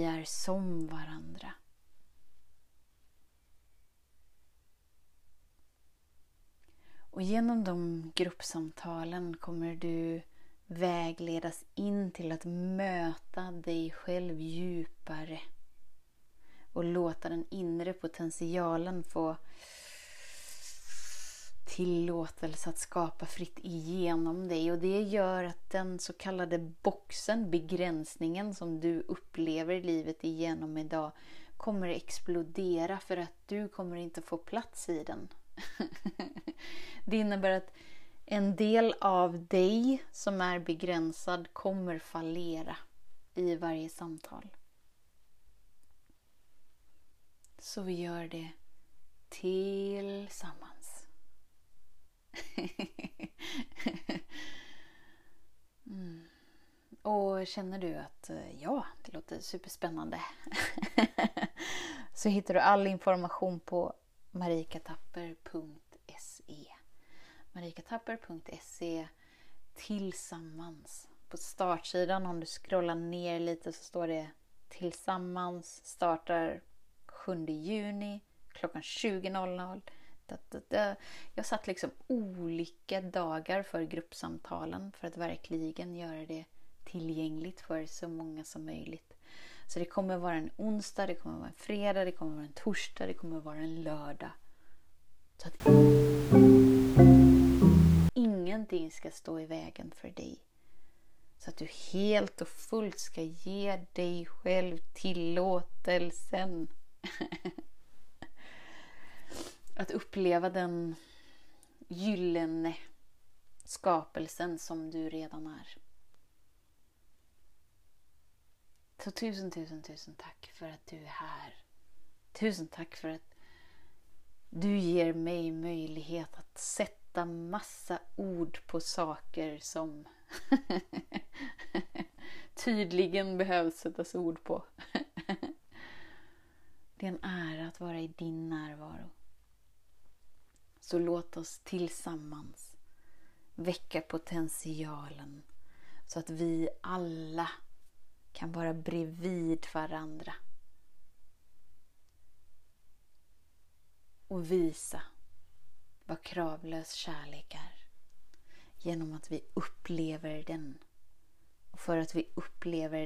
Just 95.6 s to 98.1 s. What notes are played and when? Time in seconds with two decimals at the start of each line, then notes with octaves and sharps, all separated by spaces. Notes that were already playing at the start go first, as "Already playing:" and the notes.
95.66 C3 G3 D4 A4
96.31 A#2 G3 C4 G4
96.96 C2 C3 G3 C4 F4
97.62 E2 E3 G3